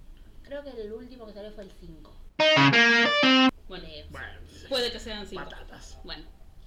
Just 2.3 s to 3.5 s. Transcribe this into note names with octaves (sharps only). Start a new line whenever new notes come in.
D#4
C#3
A#3
D5
C4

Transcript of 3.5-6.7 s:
Bueno. Bueno, Puede que sean 5. patatas. Bueno,